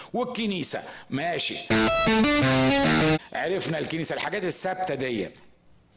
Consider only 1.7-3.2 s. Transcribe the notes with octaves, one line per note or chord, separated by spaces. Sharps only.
A2
E5
A3
D4
C3
C#4
D#2
D#3